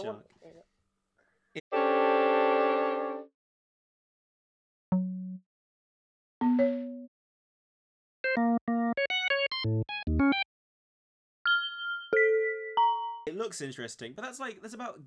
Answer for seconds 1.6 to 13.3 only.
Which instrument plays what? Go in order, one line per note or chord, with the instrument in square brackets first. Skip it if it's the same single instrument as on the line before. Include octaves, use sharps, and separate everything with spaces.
[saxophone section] C#4 D4 G4 A4 C5 D5
[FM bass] F#3
[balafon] B3
C#5
[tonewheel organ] C5
A#3
A#3
C#5
F#5
C#5
C6
A2
G#5
D#2
C#4
G5
[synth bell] F6 G7
A4 B6
A#5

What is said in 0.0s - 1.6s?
I Shark. It.